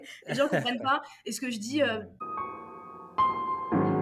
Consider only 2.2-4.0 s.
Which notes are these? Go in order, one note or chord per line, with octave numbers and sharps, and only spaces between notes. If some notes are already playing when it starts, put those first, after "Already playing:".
Already playing: D#6
C#6
C6
G#2 D#3 F#3 C#4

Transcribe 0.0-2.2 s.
Les gens comprennent pas. Et ce que je dis euh,